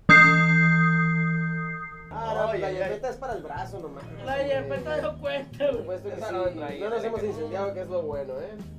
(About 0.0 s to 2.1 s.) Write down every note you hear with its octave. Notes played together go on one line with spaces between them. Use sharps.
E3 D#6 G6 C7